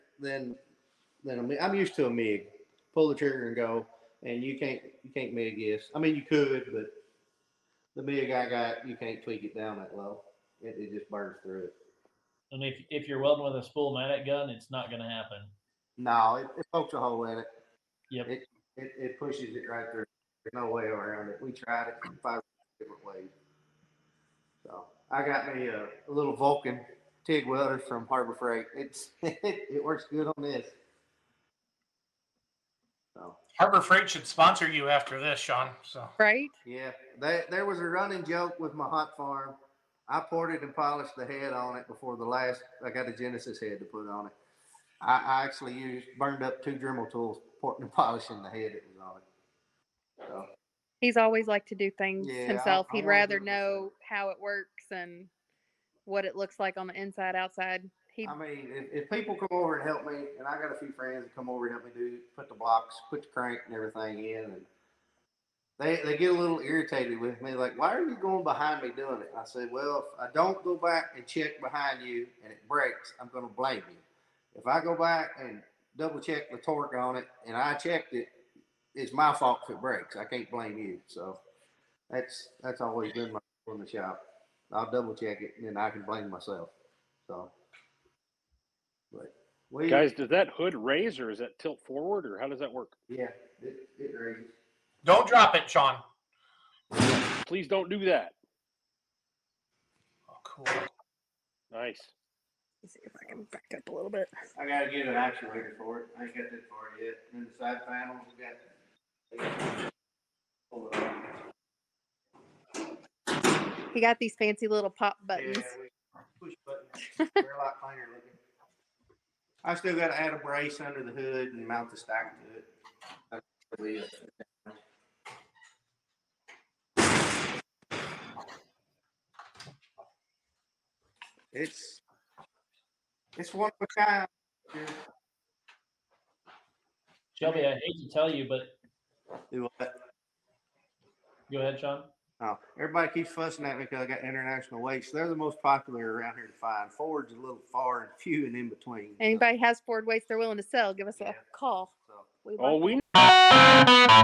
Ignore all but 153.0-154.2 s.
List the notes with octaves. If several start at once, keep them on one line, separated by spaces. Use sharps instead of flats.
B2 F#3
F#4
C#3 C4
B3
A2